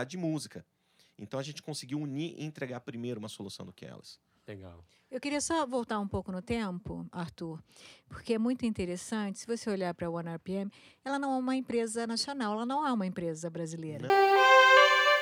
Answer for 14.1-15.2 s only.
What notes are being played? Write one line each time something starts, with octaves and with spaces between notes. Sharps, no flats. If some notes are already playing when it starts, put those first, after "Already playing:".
Already playing: G4
C5
D5